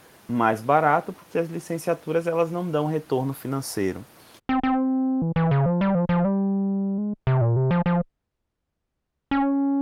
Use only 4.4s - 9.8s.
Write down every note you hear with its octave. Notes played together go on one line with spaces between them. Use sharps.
C4
C4
E3
E3
C#3
F3
G3
F3
F3
G3
G#3
C3
A#2
C3
F3
F3
C#4